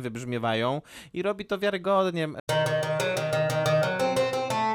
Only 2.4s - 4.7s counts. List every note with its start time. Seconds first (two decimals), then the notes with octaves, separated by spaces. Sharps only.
2.49 D#3
2.66 D#3
2.83 D#3
3.00 F#3
3.17 D#3
3.33 D#3
3.50 D#3
3.66 D#3
3.83 F#3
4.00 C4
4.16 C4
4.33 C4
4.50 A3